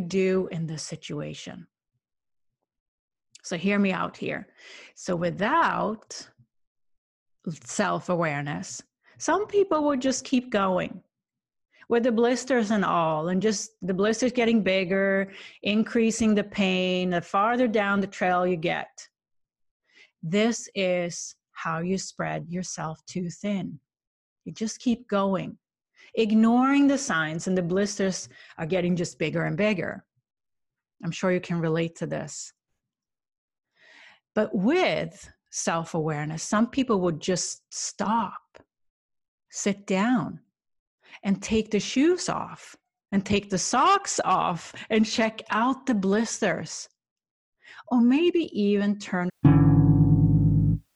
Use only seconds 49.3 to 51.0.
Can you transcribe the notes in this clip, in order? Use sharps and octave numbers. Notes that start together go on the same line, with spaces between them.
G#1 D3 E3 C#4